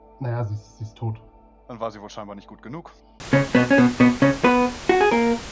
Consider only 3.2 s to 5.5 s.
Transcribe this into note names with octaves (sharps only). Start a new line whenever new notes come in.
C#3 C#4
B2 B3
C#4
B2 B3
B2 B3
C#3 C#4
B3 B4
F#4
G#4
A#3 A#4